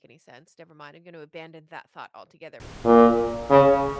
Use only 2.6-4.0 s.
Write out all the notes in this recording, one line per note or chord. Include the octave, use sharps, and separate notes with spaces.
A#2
C#3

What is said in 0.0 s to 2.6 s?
any sense. Never mind. I'm going to abandon that thought altogether